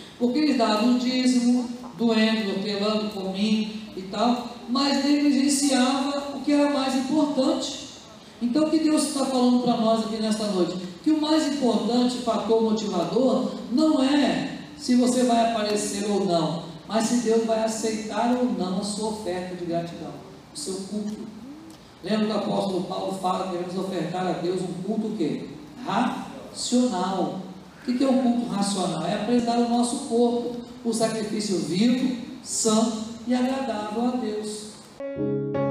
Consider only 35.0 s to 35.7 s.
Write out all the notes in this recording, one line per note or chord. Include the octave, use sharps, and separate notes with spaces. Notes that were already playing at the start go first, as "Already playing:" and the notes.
Already playing: C#4
C#3 G#3 D#4 G#4
C#3 G#3 C#4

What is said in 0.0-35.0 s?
Porque eles davam o dízimo, doendo, hortelando, cominho e tal, mas negligenciava o que era mais importante. Então, o que Deus está falando para nós aqui nesta noite? Que o mais importante fator motivador não é se você vai aparecer ou não, mas se Deus vai aceitar ou não a sua oferta de gratidão, o seu culto. Lembra que o apóstolo Paulo fala que devemos ofertar a Deus um culto o quê? Racional. O que é um culto racional? É apresentar o nosso corpo, o sacrifício vivo, santo e agradável a Deus.